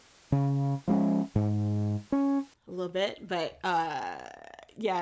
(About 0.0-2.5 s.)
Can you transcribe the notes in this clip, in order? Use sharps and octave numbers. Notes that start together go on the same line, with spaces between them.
C#3
F3 G#3 C#4
G#2
C#4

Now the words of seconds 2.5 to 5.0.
a little bit. But uh, yeah,